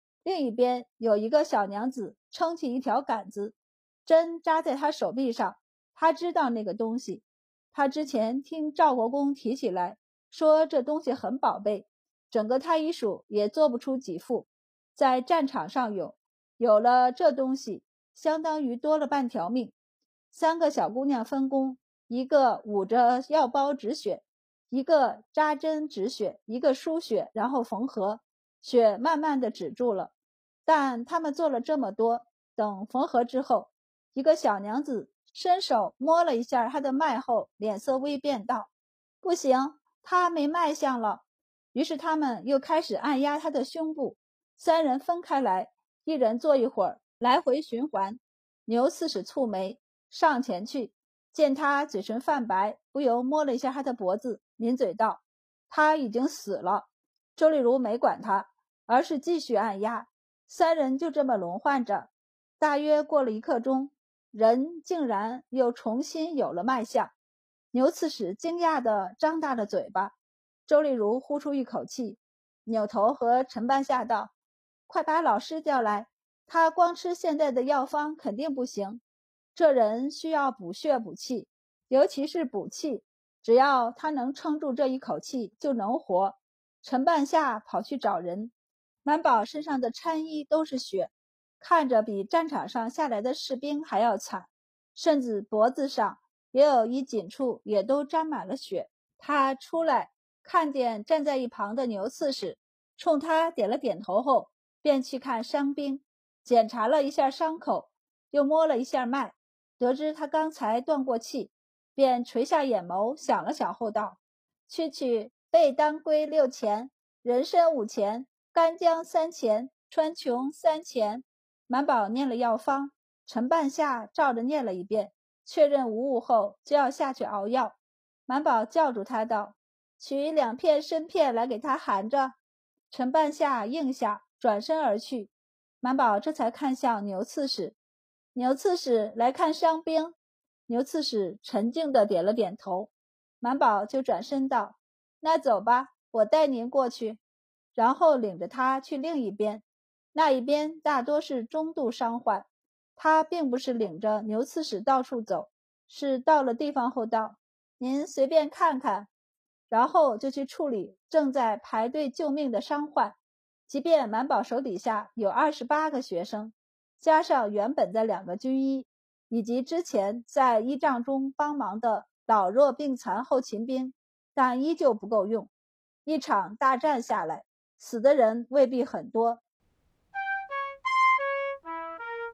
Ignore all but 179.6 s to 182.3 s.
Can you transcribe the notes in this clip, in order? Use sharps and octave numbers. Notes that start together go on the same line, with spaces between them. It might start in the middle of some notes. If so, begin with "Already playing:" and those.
G5
C#5
C6
C#5
E4
A#4